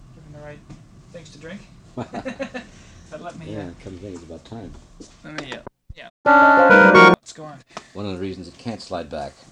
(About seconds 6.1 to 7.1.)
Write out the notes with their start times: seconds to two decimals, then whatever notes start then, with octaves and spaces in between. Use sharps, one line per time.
6.26 C#4 D4 D5
6.42 D#5
6.57 C5 F5
6.69 G3 A3 D#4 A#4 B4
6.81 F#3 D5
6.94 F3 A3 F#4 A#4 C#6